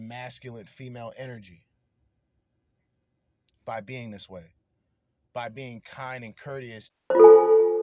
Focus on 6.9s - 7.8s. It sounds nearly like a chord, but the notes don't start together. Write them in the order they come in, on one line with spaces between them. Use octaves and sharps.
C5 F4 A4 G#5